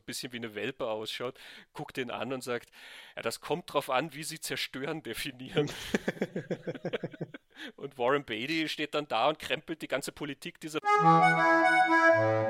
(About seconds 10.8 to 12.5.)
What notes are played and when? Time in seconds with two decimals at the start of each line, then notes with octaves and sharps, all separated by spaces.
10.84 G#4
11.00 E3
11.21 F#5
11.36 E4
11.63 F#5
11.89 E4
12.14 A2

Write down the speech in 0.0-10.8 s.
ein bisschen wie eine Welpe ausschaut, guckt ihn an und sagt, ja, das kommt drauf an, wie Sie zerstören definieren. Und Warren Beatty steht dann da und krempelt die ganze Politik dieser